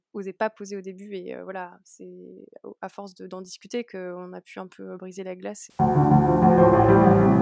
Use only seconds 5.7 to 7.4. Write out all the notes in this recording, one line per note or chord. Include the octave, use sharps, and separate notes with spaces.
D2
D3
D2
F3
D2
A2 C5
A1
G3
A1
C3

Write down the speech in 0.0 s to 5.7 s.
n'osaient pas poser au début. Et voilà, c'est à force d'en discuter qu'on a pu un peu briser la glace.